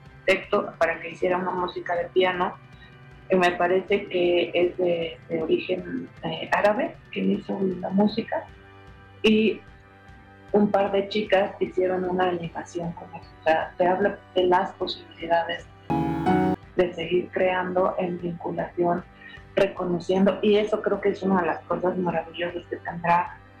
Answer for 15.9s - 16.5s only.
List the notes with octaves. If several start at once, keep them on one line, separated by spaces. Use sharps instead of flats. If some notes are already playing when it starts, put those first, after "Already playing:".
Already playing: D#2 C#3 E3 G#5
F#2 D#3 F#3 F#5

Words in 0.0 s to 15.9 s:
texto para que hiciera una música de piano, que me parece que es de, origen eh, árabe, quien hizo la música, y un par de chicas hicieron una animación con eso. O sea, se habla de las posibilidades